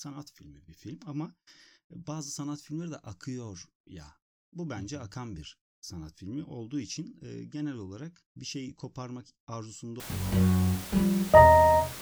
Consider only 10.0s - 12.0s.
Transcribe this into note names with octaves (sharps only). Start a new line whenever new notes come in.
F#1
F#2
F3 G3
E2 C3 D#5 A#5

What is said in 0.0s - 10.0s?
sanat filmi bir film ama bazı sanat filmleri de akıyor ya. Bu bence hı. akan bir sanat filmi olduğu için e, genel olarak bir şeyi koparmak arzusunda